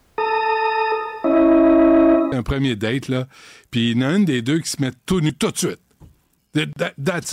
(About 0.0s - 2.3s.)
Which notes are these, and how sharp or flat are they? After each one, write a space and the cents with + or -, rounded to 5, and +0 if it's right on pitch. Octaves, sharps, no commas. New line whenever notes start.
A4 +0 A#5 -40 D#6 +0
C#4 +0 E4 +0 D#5 +10